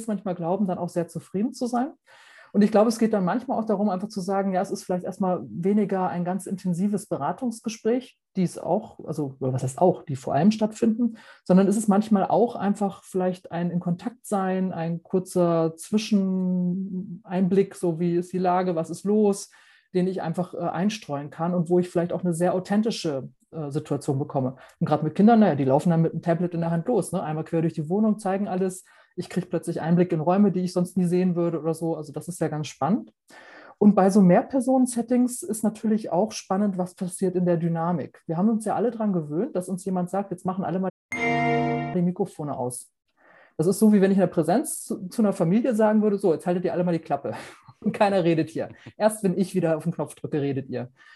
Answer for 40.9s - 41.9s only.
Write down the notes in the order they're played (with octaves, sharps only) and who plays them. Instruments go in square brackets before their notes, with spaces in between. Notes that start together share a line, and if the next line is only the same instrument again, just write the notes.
[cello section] E2 D3 A#4 [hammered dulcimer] F3 [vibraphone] B3 E4 [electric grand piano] C7